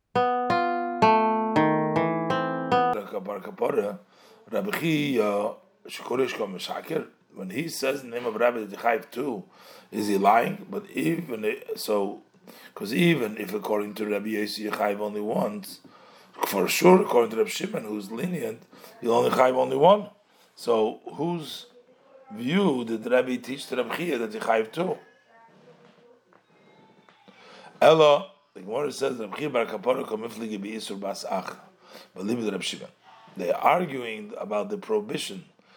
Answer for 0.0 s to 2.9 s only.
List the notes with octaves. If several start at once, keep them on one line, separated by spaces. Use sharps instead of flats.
B3
F4
A3
D#3
E3
C4
B3